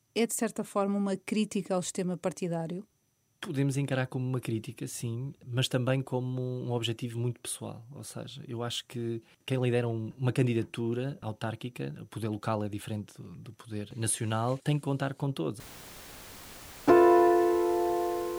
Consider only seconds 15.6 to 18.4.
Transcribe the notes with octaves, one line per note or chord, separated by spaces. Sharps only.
F4 A4 B4